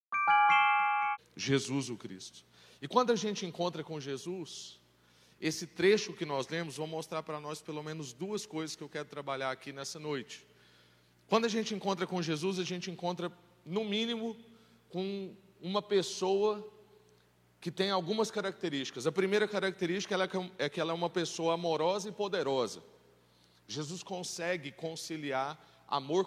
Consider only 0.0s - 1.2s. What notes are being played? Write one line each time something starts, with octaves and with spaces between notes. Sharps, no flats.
D6 G6 D7
G#5 F6 G6 G#6 D7 F#7
C#6 F6 C7 D7 E7 G7
C7
C#7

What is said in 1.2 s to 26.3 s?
Jesus o Cristo. E quando a gente encontra com Jesus, esse trecho que nós lemos vai mostrar para nós pelo menos duas coisas que eu quero trabalhar aqui nessa noite. Quando a gente encontra com Jesus, a gente encontra, no mínimo, com uma pessoa que tem algumas características. A primeira característica é que ela é uma pessoa amorosa e poderosa. Jesus consegue conciliar amor